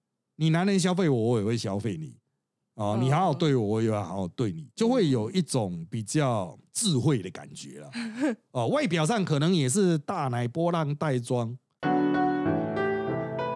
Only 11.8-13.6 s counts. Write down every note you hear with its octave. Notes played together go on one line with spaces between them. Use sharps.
D3 F#3 B3 F#4
F#4
A2 E3 A3
G4
C3 E3 A3
B4